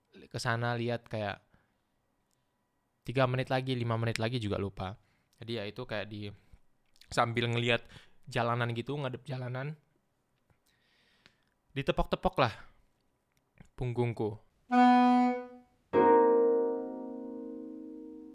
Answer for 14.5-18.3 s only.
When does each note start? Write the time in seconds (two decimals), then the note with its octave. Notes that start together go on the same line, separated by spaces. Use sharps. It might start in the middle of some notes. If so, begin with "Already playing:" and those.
14.72 B3
15.93 A#3 C4 D#4 F#4 A#4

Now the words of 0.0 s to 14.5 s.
ke sana lihat kayak tiga menit lagi lima menit lagi juga lupa. Jadi ya itu kayak di sambil ngelihat jalanan gitu ngadep jalanan ditepok-tepok lah punggungku.